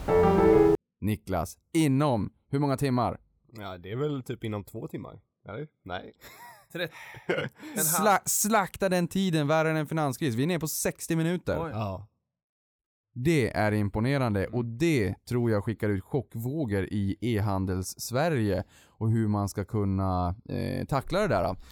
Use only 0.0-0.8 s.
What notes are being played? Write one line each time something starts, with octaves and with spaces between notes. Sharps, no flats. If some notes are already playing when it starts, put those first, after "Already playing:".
F2 A4
G3 G4
E3 A4
C#3 G#4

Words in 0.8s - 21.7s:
Niklas, inom hur många timmar? Ja, det är väl typ inom två timmar? Eller? Nej. Sla, slakta den tiden värre än en finanskris. Vi är nere på 60 minuter. Oj. Ja. Det är imponerande och det tror jag skickar ut chockvågor i e-handels-Sverige och hur man ska kunna eh, tackla det där.